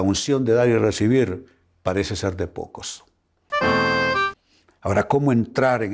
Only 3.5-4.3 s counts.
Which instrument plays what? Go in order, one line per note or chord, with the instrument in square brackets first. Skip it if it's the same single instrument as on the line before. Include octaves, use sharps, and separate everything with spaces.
[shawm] D5
[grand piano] E2 B2 A3 C4 [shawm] C5
[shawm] G4